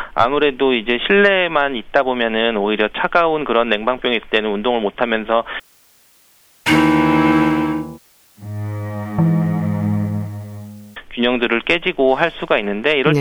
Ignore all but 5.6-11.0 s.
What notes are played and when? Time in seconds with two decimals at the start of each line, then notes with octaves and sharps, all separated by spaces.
6.67 D#2 E3 D#4
8.40 G#2
9.18 E3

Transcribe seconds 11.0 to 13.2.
균형들을 깨지고 할 수가 있는데 이럴 네.